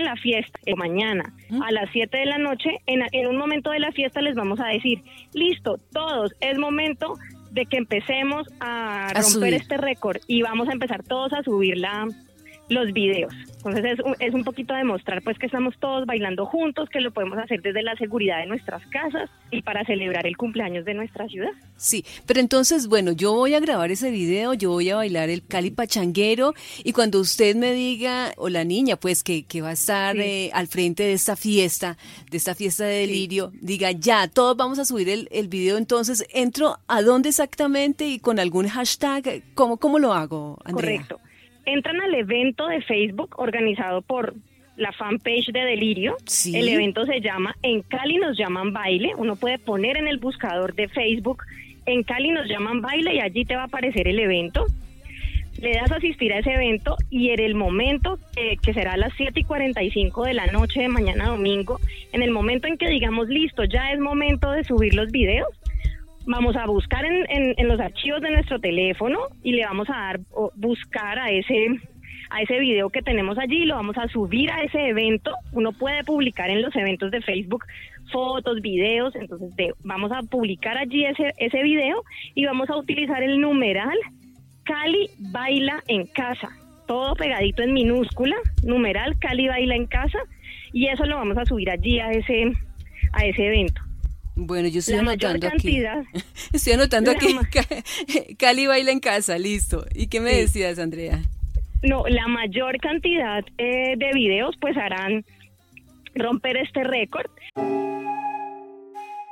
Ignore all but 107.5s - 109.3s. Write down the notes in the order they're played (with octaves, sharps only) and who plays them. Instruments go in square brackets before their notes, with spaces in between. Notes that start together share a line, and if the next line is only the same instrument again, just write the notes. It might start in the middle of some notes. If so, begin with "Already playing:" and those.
[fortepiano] C#3 G4 E5 [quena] G#5
[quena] G#5